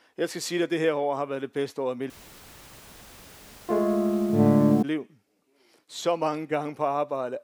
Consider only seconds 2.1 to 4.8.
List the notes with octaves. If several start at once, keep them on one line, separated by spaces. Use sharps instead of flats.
G#3 A3 F4
A2 D3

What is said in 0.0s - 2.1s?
Jeg skal sige dig, at det her år har været det bedste år i mit